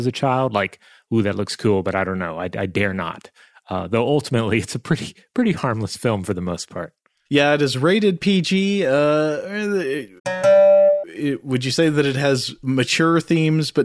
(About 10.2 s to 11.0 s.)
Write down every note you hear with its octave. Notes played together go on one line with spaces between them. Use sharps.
F#3
G3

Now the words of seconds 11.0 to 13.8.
it- would you say that it has mature themes but